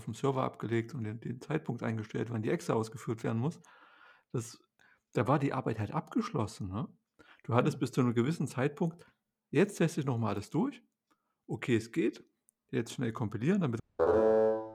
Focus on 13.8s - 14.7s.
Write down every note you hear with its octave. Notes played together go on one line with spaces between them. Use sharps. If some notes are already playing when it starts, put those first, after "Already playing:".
E2
F2
A2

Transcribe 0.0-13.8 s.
auf dem Server abgelegt und den, den Zeitpunkt eingestellt, wann die Exe ausgeführt werden muss. Das, da war die Arbeit halt abgeschlossen. Ne? Du hattest bis zu einem gewissen Zeitpunkt, jetzt teste ich nochmal alles durch. Okay, es geht jetzt schnell kompilieren, damit